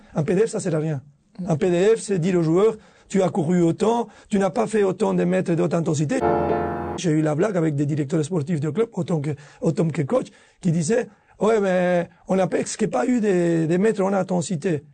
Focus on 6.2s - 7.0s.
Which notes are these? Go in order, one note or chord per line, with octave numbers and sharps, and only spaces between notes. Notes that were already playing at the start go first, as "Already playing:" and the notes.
Already playing: F1 E2 D3 F4 A4
F4 A4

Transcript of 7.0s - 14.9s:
J'ai eu la blague avec des directeurs sportifs de club, autant que, autant que coach, qui disaient, ouais, mais on n'a presque pas eu des, des mètres en intensité.